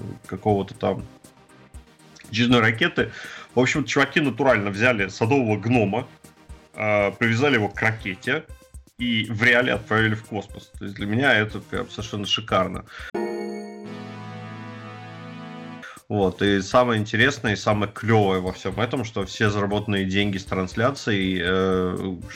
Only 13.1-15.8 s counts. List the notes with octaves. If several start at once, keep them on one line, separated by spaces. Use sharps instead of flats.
G#3 F4 A#4 C#7
A2 E3 B3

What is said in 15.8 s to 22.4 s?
Вот. И самое интересное и самое клевое во всем этом, что все заработанные деньги с трансляцией э,